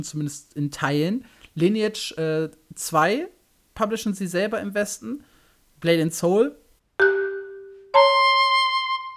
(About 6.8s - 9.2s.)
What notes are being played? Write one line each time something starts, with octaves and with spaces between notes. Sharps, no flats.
G4 F#6
C#5 A5 A#5 C6